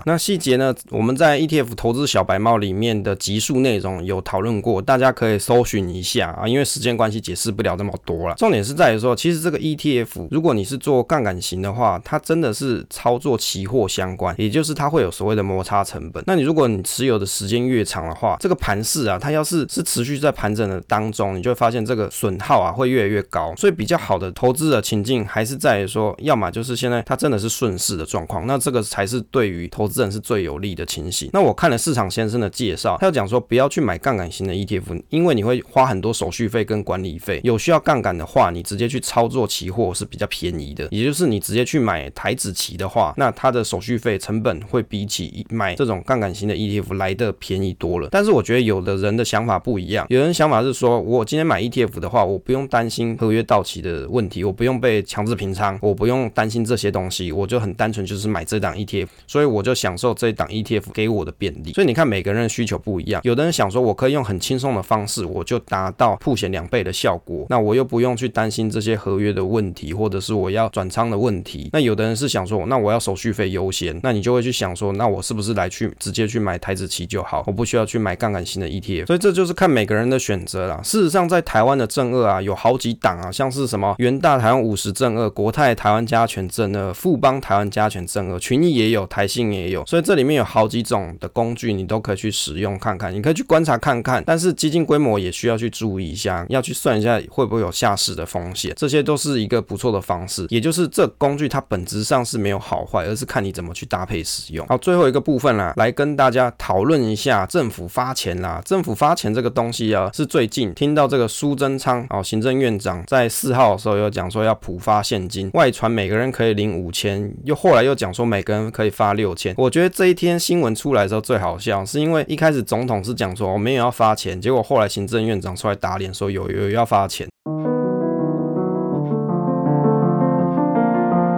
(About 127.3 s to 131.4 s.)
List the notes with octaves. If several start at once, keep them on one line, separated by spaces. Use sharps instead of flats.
D#3
B3
F#3
E4
D#3
B3
F#3
E4
D3
A3
F3
C4
D3
A3
F3
C4
F3
D4
A#3
F4
F3